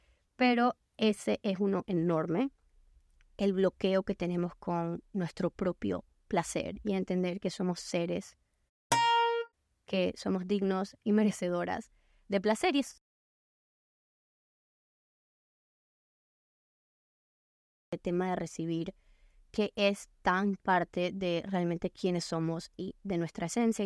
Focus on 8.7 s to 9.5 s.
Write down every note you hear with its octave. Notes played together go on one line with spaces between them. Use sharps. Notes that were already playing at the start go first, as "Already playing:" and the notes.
A#4